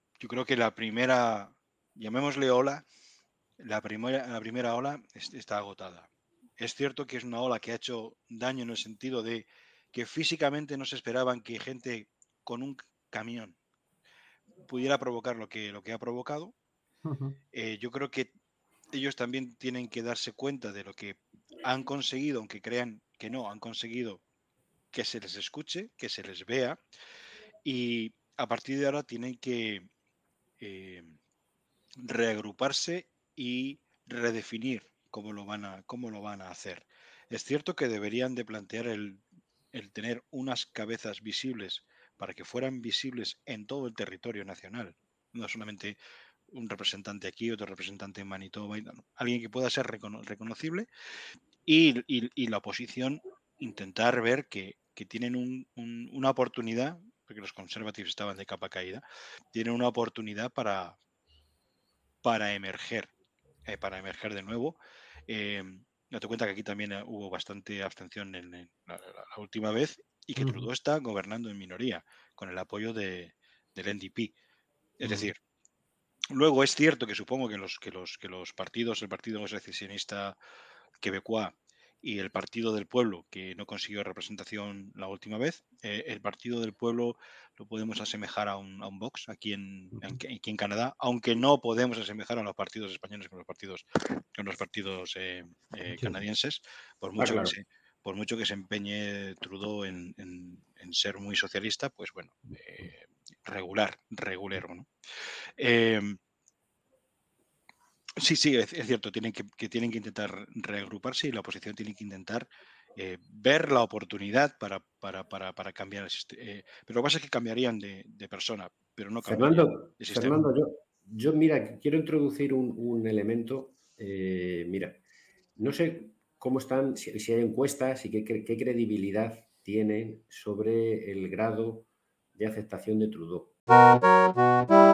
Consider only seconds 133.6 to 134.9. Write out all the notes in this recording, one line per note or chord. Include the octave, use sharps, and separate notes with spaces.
B2 F#4 A#4
F#3 A#4 C#5
B2 F#4
G3 E4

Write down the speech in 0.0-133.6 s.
yo creo que la primera, llamémosle ola, la primera, la primera ola es- está agotada. Es cierto que es una ola que ha hecho daño en el sentido de que físicamente no se esperaban que gente con un camión pudiera provocar lo que, lo que ha provocado. Eh, yo creo que ellos también tienen que darse cuenta de lo que han conseguido, aunque crean que no, han conseguido que se les escuche, que se les vea, y a partir de ahora tienen que eh, reagruparse y redefinir cómo lo van a, cómo lo van a hacer. Es cierto que deberían de plantear el, el tener unas cabezas visibles para que fueran visibles en todo el territorio nacional, no solamente un representante aquí, otro representante en Manitoba, y no, no, alguien que pueda ser recono- reconocible y, y- y la oposición intentar ver que, que tienen un- un- una oportunidad, porque los conservativos estaban de capa caída, tienen una oportunidad para, para emerger, eh, para emerger de nuevo. Eh, date cuenta que aquí también eh, hubo bastante abstención en, en la, la- la última vez y que. Trudeau está gobernando en minoría con el apoyo de, del NDP. Es decir, luego es cierto que supongo que los, que los, que los partidos, el Partido Secesionista Quebecois y el Partido del Pueblo, que no consiguió representación la última vez, eh, el Partido del Pueblo lo podemos asemejar a un, a un Vox aquí en, aquí en Canadá, aunque no podemos asemejar a los partidos españoles con los partidos, con los partidos eh, eh, canadienses, por mucho, claro. que se, por mucho que se empeñe Trudeau en, en- en ser muy socialista, pues bueno, eh, regular, regulero. ¿no? Eh, Sí, sí, es, es cierto, tienen que, que tienen que intentar reagruparse y la oposición tiene que intentar eh, ver la oportunidad para, para, para, para cambiar el sistema. pero lo que pasa es que cambiarían de, de persona, pero no cambiarían Fernando, de sistema. Fernando yo, yo, mira, quiero introducir un, un elemento. eh, mira, no sé cómo están, si, si hay encuestas y qué, qué- qué credibilidad tienen sobre el grado de aceptación de Trudeau.